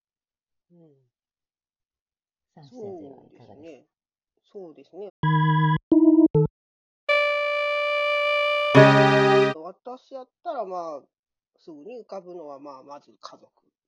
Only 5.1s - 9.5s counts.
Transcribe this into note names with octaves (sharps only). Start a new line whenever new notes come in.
D#3 B5 G#6
D#4 E4
D#3 A4
D5
C#3 G#3 G4 D#5